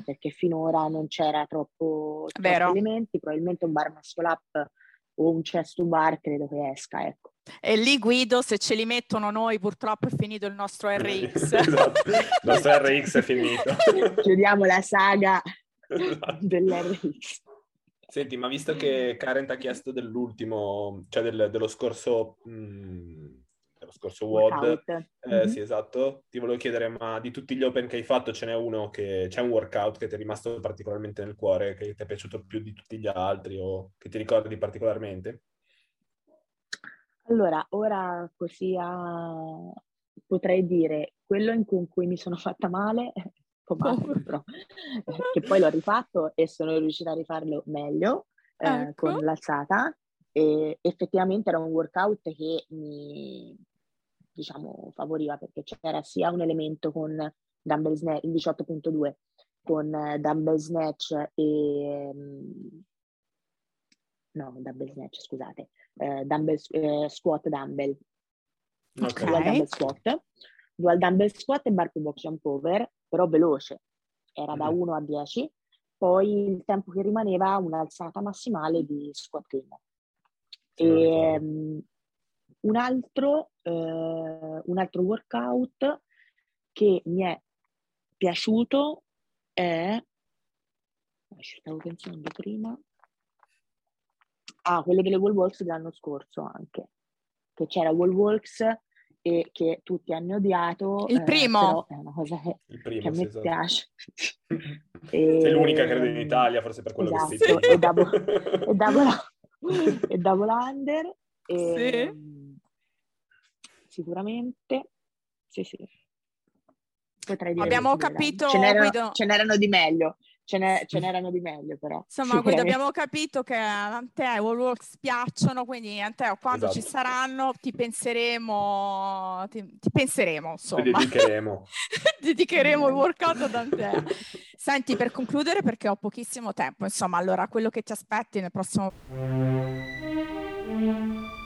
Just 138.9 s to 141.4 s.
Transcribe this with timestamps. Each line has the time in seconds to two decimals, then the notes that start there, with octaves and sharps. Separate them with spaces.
139.07 C3
139.54 B6
139.95 D#4
140.27 G4
140.60 A3
141.05 D6